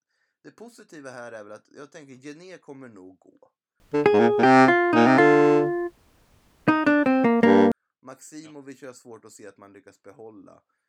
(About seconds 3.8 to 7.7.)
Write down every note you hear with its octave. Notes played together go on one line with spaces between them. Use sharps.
D3
G#4
G#2
A#2
A#2
C3 G4
F4
A#2 D#4
C3
D3 F4
D#4
D4
C4
A#3
G2 A#3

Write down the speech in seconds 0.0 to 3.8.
det positiva här är väl att jag tänker Gené kommer nog gå.